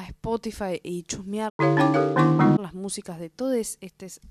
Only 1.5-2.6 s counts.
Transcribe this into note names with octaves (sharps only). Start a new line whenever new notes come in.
D3 E4 G4 C#5 F5
C#4 D#4 C#5 G5 D6
G4 A4 A#4 C#5 F5
D#3 B3 D4 E4 C#6 D6
D3 G3 G#3 B3 D#4 F4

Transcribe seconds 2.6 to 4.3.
las músicas de todos estes,